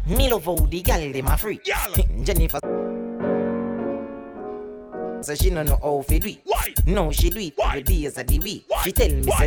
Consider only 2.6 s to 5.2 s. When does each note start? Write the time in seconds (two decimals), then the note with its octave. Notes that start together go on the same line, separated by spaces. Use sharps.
2.63 F#3 A#3 D4 F4 G#4
3.20 F#2 C#3 F#3 A#3 D4
3.78 A3 C#4 F4
4.35 G#3 B3 D#4 F#4
4.92 F#3 A#3 D#4 F#4